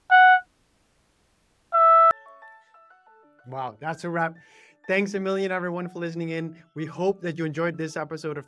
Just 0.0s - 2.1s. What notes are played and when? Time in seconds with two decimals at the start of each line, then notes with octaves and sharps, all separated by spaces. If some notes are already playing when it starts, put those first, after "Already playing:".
0.11 F#5
1.73 E5